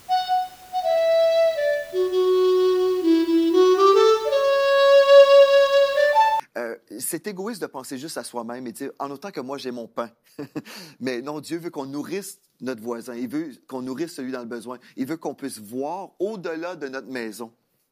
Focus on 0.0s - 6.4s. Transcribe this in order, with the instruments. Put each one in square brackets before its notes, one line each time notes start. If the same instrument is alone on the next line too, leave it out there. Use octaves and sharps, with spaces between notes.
[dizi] F#5
F#5
E5
D5
F#4
F#4
E4
E4
F#4
G4
A4
D5
C#5
D5
A5